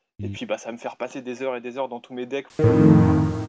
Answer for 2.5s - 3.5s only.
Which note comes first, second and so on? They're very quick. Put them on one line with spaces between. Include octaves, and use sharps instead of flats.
D#3 A2 F2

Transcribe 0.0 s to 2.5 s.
Et Mm. puis bah, ça me fait repasser des heures et des heures dans tous mes decks